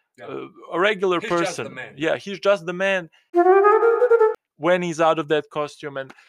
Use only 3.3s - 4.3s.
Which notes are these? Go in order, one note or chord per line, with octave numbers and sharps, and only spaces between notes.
F4
F#4
G4
G#4
A4
A#4
B4
A#4
A4